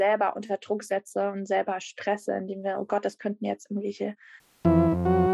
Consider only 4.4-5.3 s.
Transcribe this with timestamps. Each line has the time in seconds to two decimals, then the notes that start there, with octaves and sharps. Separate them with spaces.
4.65 F2 E3 E4
4.92 F2
5.05 F#3 F#4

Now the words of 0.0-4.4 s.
selber unter Druck setze und selber stresse, indem wir, oh Gott, das könnten jetzt irgendwelche